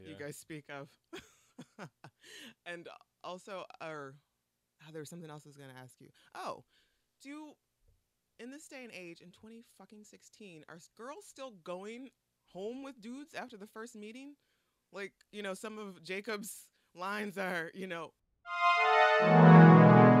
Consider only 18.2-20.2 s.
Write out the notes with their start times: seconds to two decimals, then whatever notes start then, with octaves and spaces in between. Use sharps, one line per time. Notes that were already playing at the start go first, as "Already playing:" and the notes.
18.44 F5 C6 D#6
18.76 A4 D#5 F#5 A5
19.19 E3 F#3 G#3 A#3 F#4
19.59 B2 D3 G#3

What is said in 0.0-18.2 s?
yeah. you guys speak of, and also, or oh, there was something else I was gonna ask you. Oh, do you, in this day and age, in twenty fucking sixteen, are girls still going home with dudes after the first meeting? Like, you know, some of Jacob's lines are, you know,